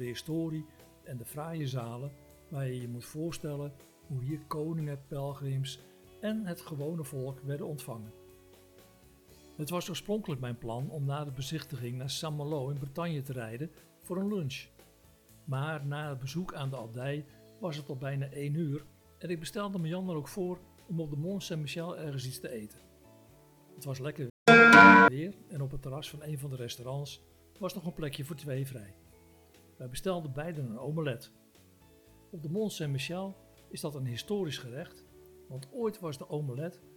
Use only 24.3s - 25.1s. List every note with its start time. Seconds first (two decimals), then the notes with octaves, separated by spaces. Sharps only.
24.48 A#3
24.73 G2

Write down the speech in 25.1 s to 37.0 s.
weer en op het terras van een van de restaurants was nog een plekje voor twee vrij. Wij bestelden beiden een omelet. Op de Mont Saint-Michel is dat een historisch gerecht, want ooit was de omelet